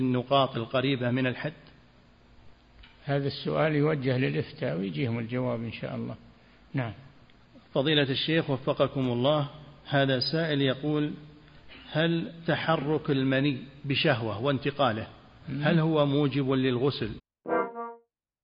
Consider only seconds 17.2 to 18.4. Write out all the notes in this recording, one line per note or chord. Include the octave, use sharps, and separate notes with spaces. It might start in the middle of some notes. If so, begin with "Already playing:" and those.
E2 C3 G3 A#3
A#3